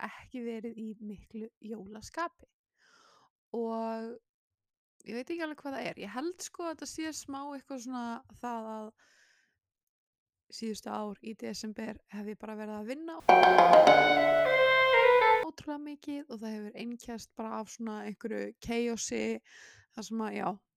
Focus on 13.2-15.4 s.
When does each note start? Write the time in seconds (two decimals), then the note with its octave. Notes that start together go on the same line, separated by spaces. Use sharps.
13.29 F#3 G5
13.43 F#3
13.58 F3
13.73 D#3
13.87 D3 F#5
14.16 E5
14.45 C5
14.94 A#4
15.04 B4
15.21 A4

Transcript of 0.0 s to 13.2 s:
ekki verið í miklu jólaskapi og ég veit ekki alveg hvað það er. Ég held sko að þetta sé smá eitthvað svona það að síðustu ár í desember hef ég bara verið að vinna